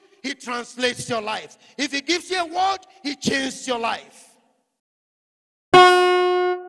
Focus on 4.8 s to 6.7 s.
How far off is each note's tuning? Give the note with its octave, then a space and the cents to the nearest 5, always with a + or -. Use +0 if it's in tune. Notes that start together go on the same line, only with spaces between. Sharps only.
F#4 -40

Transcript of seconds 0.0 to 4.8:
he translates your life. If he gives you a word, he changes your life.